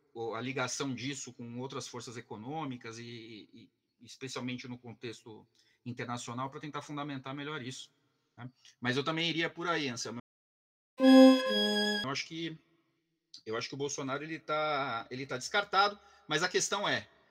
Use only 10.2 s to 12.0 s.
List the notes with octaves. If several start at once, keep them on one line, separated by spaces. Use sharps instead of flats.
C4 C5 G#6
G#3 G#6